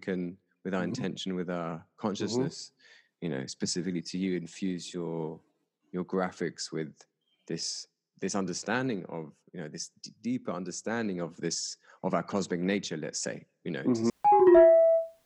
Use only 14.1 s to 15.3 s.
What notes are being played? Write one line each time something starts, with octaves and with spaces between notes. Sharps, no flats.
G#5
G4
F#4
F4
E5